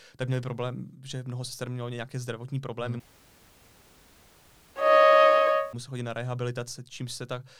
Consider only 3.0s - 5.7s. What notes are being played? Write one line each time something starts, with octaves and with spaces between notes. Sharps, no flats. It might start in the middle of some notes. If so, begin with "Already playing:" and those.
C#5 D#5